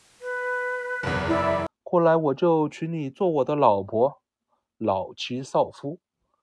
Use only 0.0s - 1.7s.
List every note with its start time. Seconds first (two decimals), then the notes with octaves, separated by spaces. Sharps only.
0.21 B4
1.03 F#1 E2
1.28 E4 D5